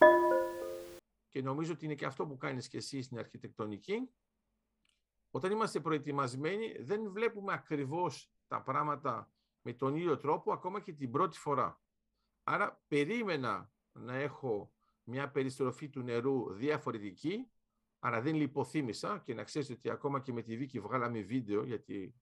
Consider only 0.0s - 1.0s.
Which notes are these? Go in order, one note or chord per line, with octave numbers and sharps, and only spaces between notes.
F4 D#5
C5
A4